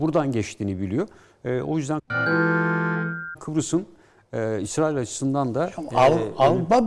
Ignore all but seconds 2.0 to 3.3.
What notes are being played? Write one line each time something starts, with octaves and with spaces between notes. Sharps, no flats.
A#2 E3 C4 D5 F#5 F6
E3 G#3 F4 G4 A4 G6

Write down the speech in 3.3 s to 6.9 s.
Kıbrıs'ın e, İsrail açısından da e, Avrupa